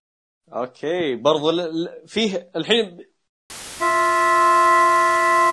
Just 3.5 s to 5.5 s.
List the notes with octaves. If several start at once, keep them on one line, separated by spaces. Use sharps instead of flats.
F4 E5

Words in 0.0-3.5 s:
okay برضو ل- ل- فيه الحين